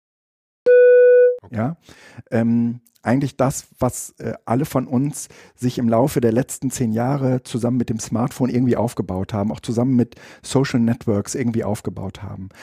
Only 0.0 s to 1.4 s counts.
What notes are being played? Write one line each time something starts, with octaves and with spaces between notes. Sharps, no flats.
B4